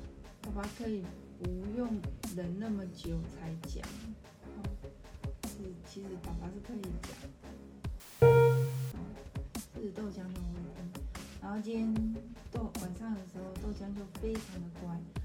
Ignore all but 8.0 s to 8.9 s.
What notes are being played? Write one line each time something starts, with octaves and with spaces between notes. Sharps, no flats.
C3 A#4